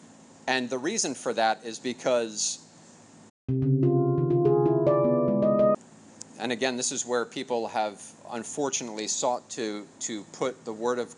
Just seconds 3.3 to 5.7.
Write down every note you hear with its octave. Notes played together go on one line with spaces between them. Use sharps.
C3
C#3
F4
D#3
F4
G#4
E4
D5
B3
G#3
D#5
D#5